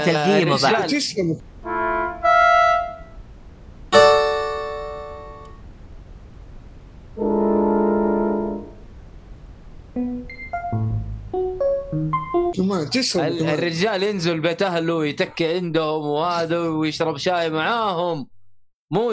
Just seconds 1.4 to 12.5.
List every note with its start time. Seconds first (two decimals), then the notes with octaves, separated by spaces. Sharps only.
1.65 A3 E4 F4
2.24 E5 F5
3.93 F#4 A4 D5
7.19 G#3 D4 E4 F4 A4 A#4
9.96 B3
10.30 C7
10.53 F5
10.73 A2
10.91 G#1
11.34 F#4
11.60 C#5
11.92 D#3
12.13 C6
12.34 F4